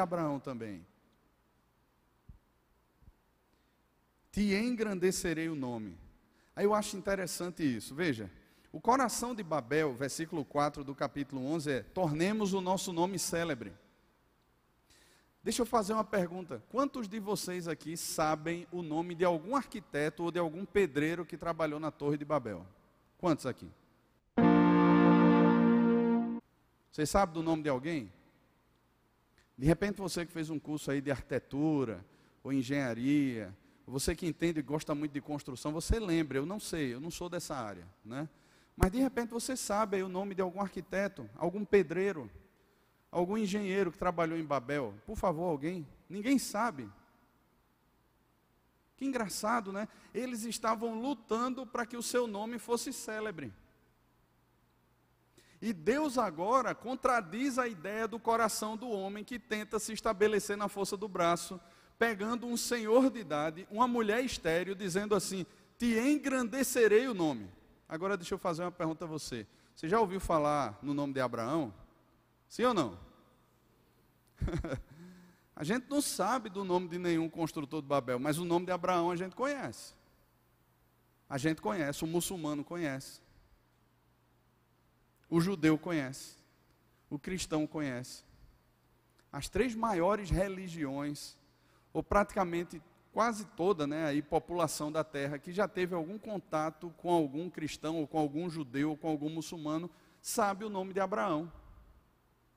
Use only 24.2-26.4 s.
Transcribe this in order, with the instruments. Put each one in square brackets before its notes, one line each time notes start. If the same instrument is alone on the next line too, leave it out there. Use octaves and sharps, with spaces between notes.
[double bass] F3 D4 [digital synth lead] A#3